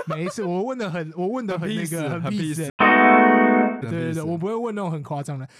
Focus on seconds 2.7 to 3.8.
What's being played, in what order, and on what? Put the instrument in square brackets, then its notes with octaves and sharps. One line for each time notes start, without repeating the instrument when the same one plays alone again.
[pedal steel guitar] G#3 A3 B3 D#4 F#4